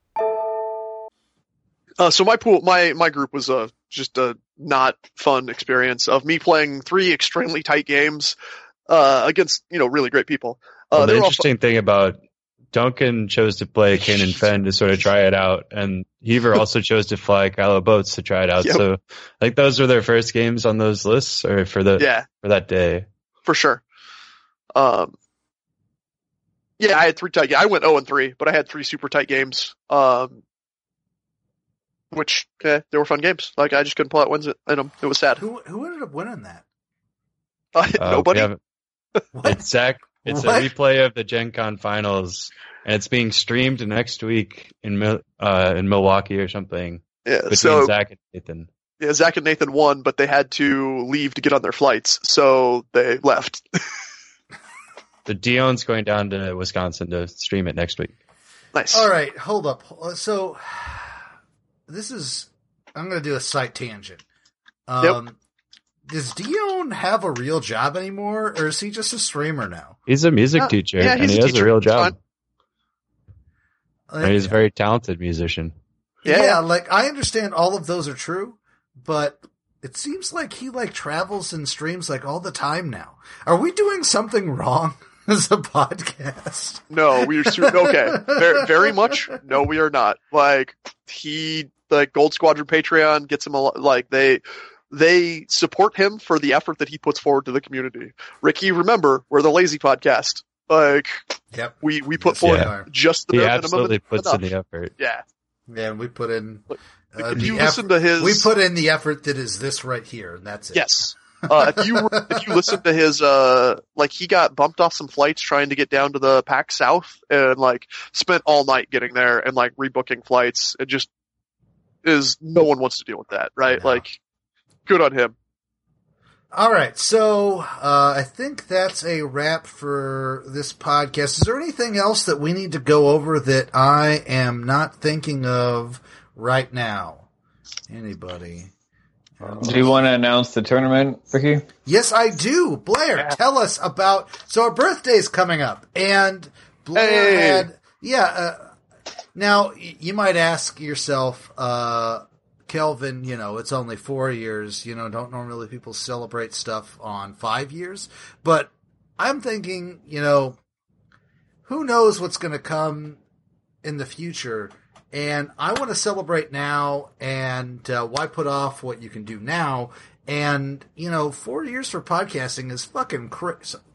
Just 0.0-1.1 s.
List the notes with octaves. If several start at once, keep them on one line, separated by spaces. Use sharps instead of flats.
A4 E5 A5